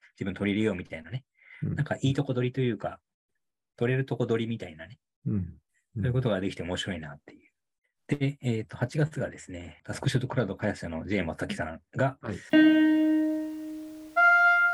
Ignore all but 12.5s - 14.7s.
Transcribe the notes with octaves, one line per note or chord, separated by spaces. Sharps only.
D#4
F5